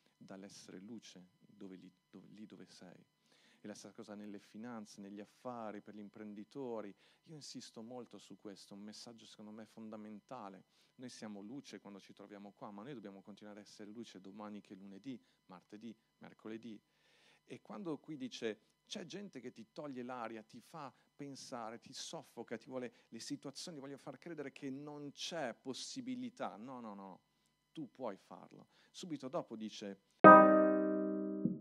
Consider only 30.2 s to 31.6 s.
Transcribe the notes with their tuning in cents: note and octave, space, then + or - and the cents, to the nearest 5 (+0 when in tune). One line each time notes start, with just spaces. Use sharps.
G3 +0 C4 +0 D#4 +5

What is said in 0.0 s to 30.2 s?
dall'essere luce dove lì, dove, lì dove sei. E la stessa cosa nelle finanze, negli affari, per gli imprenditori. Io insisto molto su questo, un messaggio secondo me fondamentale. Noi siamo luce quando ci troviamo qua, ma noi dobbiamo continuare ad essere luce domani che è lunedì, martedì, mercoledì. E quando qui dice c'è gente che ti toglie l'aria, ti fa pensare, ti soffoca, ti vuole le situazioni, ti voglio far credere che non c'è possibilità. No, no, no, tu puoi farlo. Subito dopo dice,